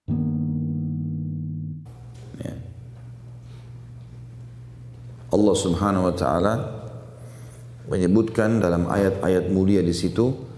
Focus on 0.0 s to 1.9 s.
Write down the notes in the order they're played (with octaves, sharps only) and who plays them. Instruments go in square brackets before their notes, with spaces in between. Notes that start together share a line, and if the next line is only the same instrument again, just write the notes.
[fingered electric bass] G2 D#3 A#3 B3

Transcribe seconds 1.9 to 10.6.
Ya. Allah Subhanahu wa taala menyebutkan dalam ayat-ayat mulia di situ